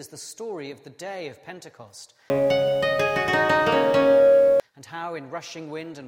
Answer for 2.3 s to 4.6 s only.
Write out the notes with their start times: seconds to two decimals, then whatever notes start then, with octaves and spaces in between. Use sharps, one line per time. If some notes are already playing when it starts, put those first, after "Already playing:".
Already playing: C#3 G#3
2.50 F#5
2.82 D#5
2.99 G#4
3.16 F#4
3.28 F#4
3.33 D#4
3.49 D#4
3.66 A#3
3.72 C#4
3.94 C#4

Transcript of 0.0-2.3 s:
is the story of the day of Pentecost